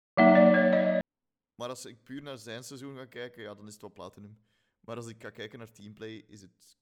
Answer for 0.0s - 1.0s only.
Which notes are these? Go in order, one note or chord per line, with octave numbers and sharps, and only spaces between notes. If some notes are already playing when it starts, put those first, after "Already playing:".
F#3 A#3 D#4 E5
D5
C#5
D#5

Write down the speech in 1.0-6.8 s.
maar als ik puur naar zijn seizoen ga kijken, ja, dan is het wel platinum. Maar als ik ga kijken naar teamplay, is het.